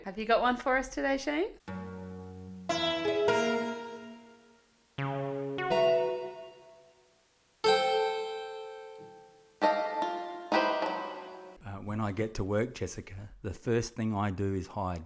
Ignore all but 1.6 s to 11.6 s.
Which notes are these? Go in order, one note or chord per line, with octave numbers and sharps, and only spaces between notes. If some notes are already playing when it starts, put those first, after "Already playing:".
F#2
E2 E4
G#4 E5
A#3 A#4
C#3
F#4
B4 E5 A#5
A4 C5 G5
G4 A4 D#5 F5
F4
D#4 E4 G4 B4 C5
F3 F#3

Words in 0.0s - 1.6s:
Have you got one for us today, Shane?